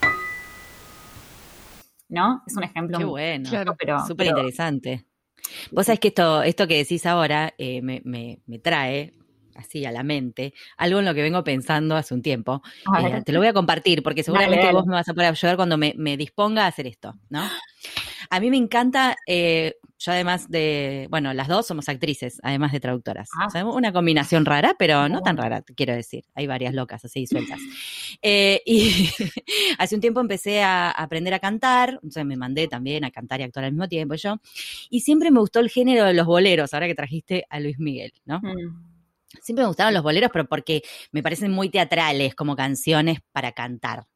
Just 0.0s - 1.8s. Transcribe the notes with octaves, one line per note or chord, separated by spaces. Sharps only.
D#6 B6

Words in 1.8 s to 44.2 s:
¿no? Es un ejemplo. Qué bueno, pero súper interesante. Vos sabés que esto, esto que decís ahora eh, me, me, me, trae así a la mente algo en lo que vengo pensando hace un tiempo. Eh, te lo voy a compartir porque seguramente vos me vas a poder ayudar cuando me, me disponga a hacer esto, ¿no? A mí me encanta, eh, yo además de, bueno, las dos somos actrices, además de traductoras. Ah. una combinación rara, pero no tan rara, quiero decir. Hay varias locas así sueltas. Eh, y hace un tiempo empecé a aprender a cantar, entonces me mandé también a cantar y actuar al mismo tiempo yo. Y siempre me gustó el género de los boleros, ahora que trajiste a Luis Miguel, ¿no? Mm. Siempre me gustaron los boleros, pero porque me parecen muy teatrales, como canciones para cantar,